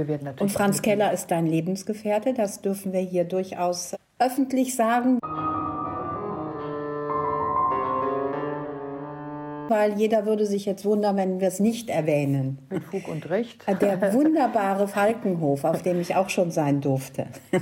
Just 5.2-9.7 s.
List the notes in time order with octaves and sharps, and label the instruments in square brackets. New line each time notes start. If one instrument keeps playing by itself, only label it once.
[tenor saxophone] D#3 [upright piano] D#6
[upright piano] D#6
D6
[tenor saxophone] E3 [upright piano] D6
[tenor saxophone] F#3
G#3
D#3
D3
[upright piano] C6
B5
A#5
C6
[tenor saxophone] C3 [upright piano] C#6
[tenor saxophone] C#3
D3
D3
C#3
D3